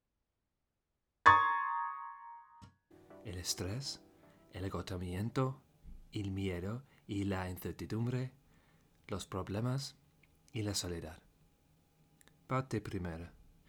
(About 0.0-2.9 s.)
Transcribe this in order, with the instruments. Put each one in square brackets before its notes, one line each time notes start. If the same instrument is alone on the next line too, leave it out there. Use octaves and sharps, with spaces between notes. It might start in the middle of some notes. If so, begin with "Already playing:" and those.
[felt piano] A#5 C6 C#6 D#6 G#6 A6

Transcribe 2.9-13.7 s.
El estrés, el agotamiento, el miedo y la incertidumbre, los problemas y la soledad. Parte primera.